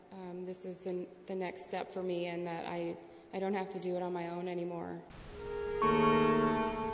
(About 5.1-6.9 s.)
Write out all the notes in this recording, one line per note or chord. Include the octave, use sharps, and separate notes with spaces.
G#4 A#4
D#2 A3 C#6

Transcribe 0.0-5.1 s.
um, this is the, the next step for me, and that I I don't have to do it on my own anymore.